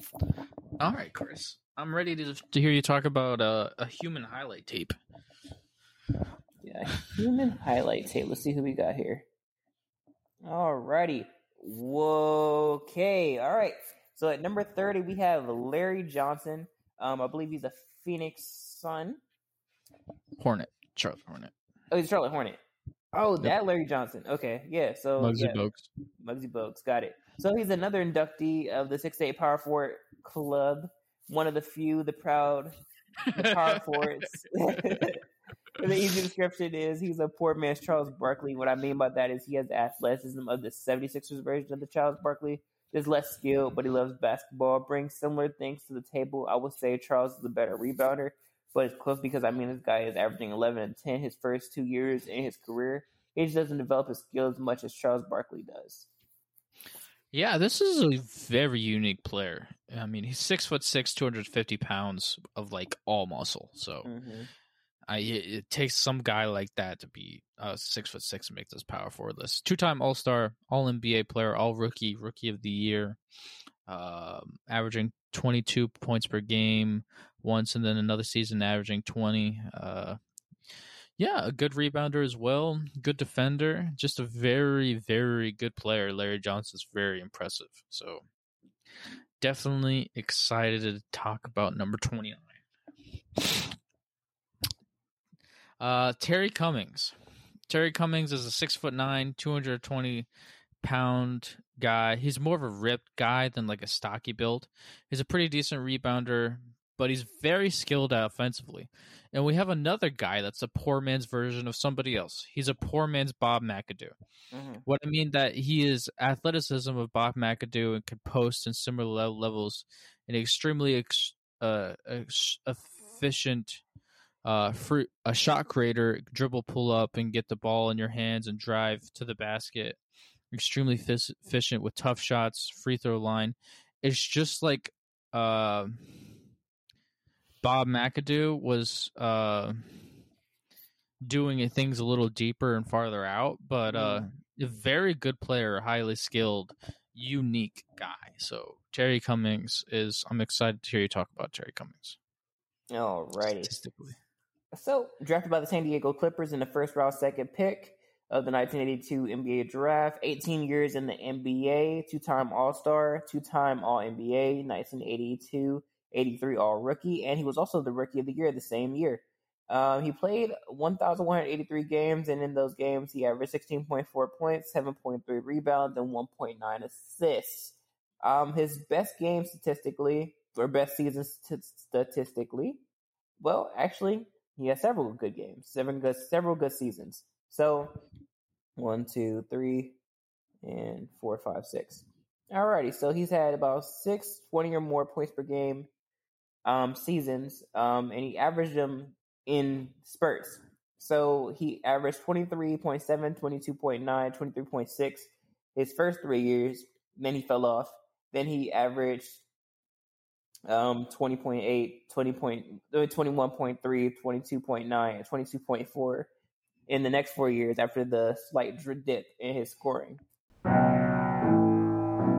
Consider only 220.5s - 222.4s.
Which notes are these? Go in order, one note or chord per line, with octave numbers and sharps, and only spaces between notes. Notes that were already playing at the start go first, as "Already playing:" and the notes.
C#2 B2 F#3
A1 A2 E3
B2 F#3 C#4 E4